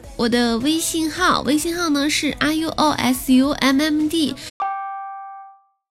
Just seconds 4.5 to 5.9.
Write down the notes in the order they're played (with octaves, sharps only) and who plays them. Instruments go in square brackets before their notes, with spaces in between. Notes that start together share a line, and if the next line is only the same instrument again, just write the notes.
[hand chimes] G5 D6